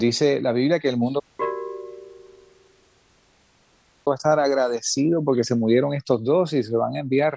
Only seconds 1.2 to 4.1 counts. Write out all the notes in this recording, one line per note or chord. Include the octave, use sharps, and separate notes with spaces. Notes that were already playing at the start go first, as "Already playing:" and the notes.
F#4 G4 A#4 D5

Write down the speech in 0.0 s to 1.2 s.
dice, la Biblia, que el mundo